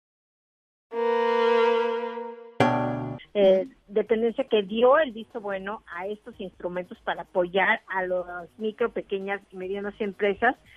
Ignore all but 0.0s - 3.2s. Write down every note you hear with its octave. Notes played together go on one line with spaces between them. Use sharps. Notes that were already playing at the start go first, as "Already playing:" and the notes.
A#3 B4
D2 B2 D4 C#5 G5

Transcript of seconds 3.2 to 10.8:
eh, dependencia que dio el visto bueno a estos instrumentos para apoyar a las micro, pequeñas y medianas empresas.